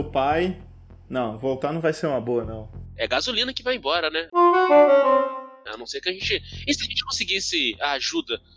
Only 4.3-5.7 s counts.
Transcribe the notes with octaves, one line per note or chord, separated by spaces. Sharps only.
F4
F#4
D4
C#4
C4